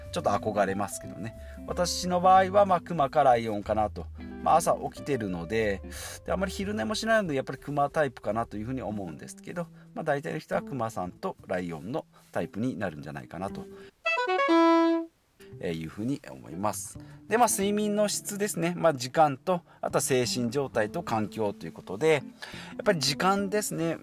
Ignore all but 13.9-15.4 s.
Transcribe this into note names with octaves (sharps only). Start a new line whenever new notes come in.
E5
B4
F#4
C#5
E4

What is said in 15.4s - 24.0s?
いうふうに思います。で、まあ、睡眠の質ですね。まあ、時間と、あとは精神状態と環境ということで、やっぱり時間ですね。